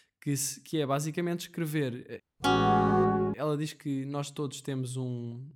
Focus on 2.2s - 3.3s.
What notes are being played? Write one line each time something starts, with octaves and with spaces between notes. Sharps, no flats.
A1 G#3 B3 C#4 F#4 G4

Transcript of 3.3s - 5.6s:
Ela diz que nós todos temos um.